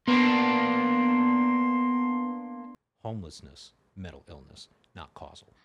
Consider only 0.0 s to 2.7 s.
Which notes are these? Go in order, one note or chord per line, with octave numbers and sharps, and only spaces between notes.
A#3 B3 D4 C6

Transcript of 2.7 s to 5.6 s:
homelessness, mental illness, not causal.